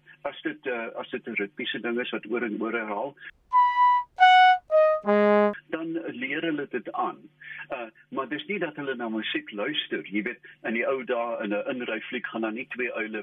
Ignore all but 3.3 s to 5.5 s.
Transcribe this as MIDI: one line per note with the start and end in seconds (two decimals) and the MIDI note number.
3.52 3.97 83
4.19 4.53 78
4.71 4.96 75
5.05 5.46 56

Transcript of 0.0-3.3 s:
as dit uh, as dit 'n ritmiese ding is wat oor en oor herhaal,